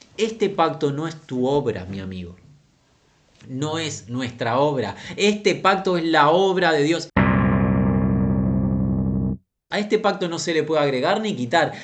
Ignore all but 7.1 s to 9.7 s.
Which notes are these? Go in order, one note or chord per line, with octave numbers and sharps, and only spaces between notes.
C2 F#2 A#2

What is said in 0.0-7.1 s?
Este pacto no es tu obra, mi amigo. No es nuestra obra. Este pacto es la obra de Dios.